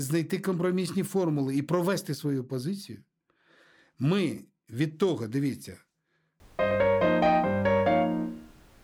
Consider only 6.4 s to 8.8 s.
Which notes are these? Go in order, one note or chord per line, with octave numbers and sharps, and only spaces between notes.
G2 C5 D#5
C5
A#4 C#5
F3 A#3 D#4 C5 D#5
D#5 G5
G2 C5
A#4 C#5
F3 A#3 D#4 C#5 F5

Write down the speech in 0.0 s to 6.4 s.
знайти компромісні формули і провести свою позицію, ми від того, дивіться,